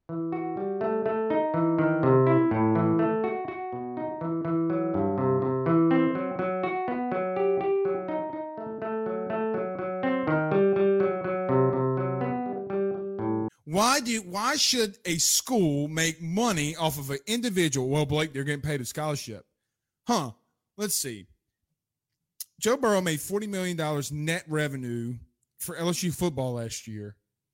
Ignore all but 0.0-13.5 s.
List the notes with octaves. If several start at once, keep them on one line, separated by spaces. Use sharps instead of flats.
E3
F#4
G3
A3
A3
D#4
E3
D#3
C3
E4
A2
E3
A3
F#4
F#4
B2
D#4
E3
E3
F#3
G2
C3
C3
E3
C4
F#3
F#3
F#4
B3
F#3
G4
G4
F#3
D#4
D#4
A3
A3
F#3
A3
F#3
F#3
C4
D#3
G3
G3
F#3
F#3
C3
C3
F#3
B3
G3
G3
G3
A2